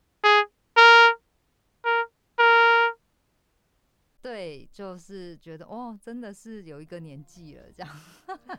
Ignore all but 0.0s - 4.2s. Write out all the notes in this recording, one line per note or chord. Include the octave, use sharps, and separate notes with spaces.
G#4
A#4
A#4
A#4